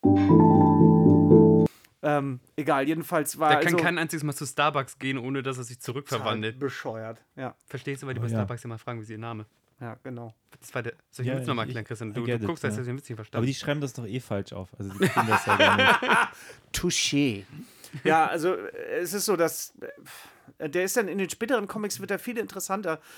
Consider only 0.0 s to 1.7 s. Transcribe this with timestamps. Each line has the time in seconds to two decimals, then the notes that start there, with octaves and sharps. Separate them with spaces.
0.03 G2 G5
0.29 E3 A3 B5
0.40 A5
0.50 G2 G5
0.61 A5
0.79 E3 A3
1.05 G2
1.30 E3 A3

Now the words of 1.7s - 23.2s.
Ähm, egal, jedenfalls war Der kann also kein einziges Mal zu Starbucks gehen, ohne dass er sich zurückverwandelt. bescheuert. Ja, Verstehst du, weil die bei ja. Starbucks immer fragen, wie sie ihr Name. ja, genau. Das war der. Soll ich Ja, den Witz nochmal erklären, Christian? Du, du it, guckst, ja. hättest du den Witz nicht Aber verstanden. die schreiben das doch eh falsch auf. Also die kriegen das ja gar nicht. Touché. Ja, also äh, es ist so, dass äh, der ist dann in den späteren Comics wird er viel interessanter